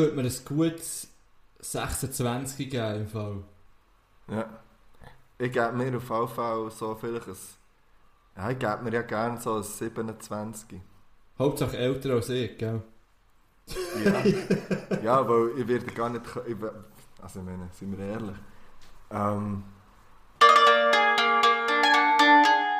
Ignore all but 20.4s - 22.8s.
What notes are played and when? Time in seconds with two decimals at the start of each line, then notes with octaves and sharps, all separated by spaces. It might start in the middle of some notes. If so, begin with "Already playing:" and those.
20.41 A#3 D5
20.49 D#5
20.56 D5
20.67 A#3
20.93 G#4
21.18 A#3
21.43 A#3
21.68 D4
21.83 G#5
21.94 A#3 F#5
22.19 D4
22.45 G#4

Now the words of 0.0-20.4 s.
würde mir ein gutes 26 geben im Fall. Ja. Ich gebe mir auf jeden Fall so vielleicht ein... Ja, ich gebe mir ja gerne so ein 27. Hauptsache älter als ich, gell? Ja, ja weil ich werde gar nicht... Ich, also ich meine, sind wir ehrlich. Ähm,